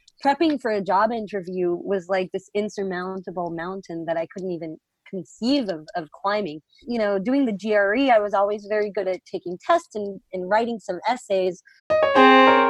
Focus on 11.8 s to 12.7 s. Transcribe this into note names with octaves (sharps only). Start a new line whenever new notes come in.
D#5
C#5
C4 G#4 C5
A#4 C#5